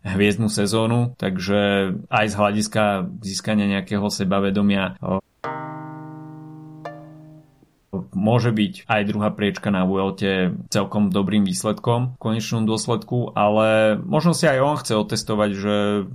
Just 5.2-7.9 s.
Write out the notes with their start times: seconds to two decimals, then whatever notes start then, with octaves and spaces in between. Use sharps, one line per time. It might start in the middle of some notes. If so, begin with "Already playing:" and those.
5.44 C3 D#3 A#3 D#4
6.85 D5 F5